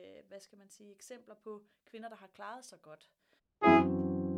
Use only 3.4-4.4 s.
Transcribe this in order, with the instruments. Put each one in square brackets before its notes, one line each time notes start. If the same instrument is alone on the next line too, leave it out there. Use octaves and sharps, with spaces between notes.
[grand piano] F#2 E3 C4 F#4 [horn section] E4 G#4